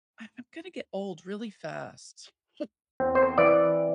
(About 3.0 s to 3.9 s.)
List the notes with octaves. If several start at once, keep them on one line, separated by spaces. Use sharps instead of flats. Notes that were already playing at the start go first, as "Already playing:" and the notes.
Already playing: E2 C4
C5
E3 D5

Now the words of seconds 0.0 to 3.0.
I'm going to get old really fast.